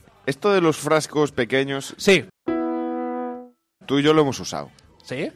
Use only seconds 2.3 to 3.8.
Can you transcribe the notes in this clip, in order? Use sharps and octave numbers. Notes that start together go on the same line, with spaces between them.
B3 E4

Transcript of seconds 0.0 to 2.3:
esto de los frascos pequeños, Sí.